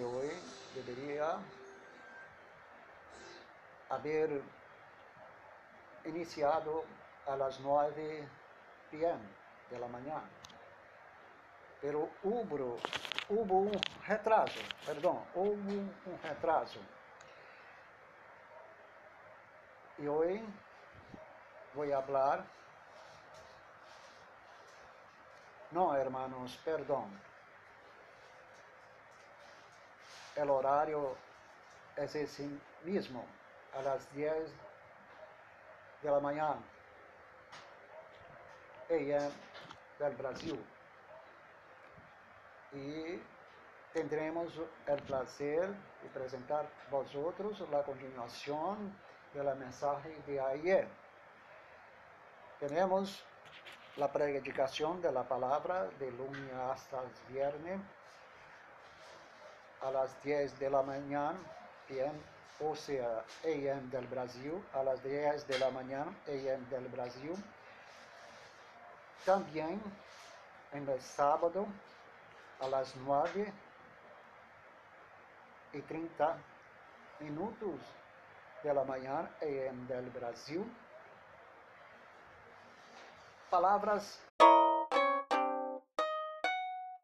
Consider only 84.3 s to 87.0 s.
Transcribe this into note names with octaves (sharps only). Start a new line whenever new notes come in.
E4 A#4 C#5 D#5
C4 C#4 C#5
C4 D4 G4
D#5
F#5